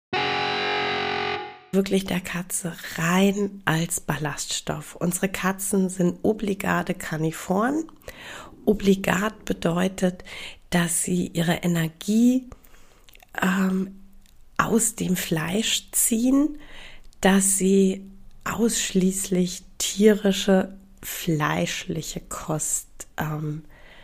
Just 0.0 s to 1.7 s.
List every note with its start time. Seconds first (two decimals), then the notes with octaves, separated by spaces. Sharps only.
0.13 F#4 G#4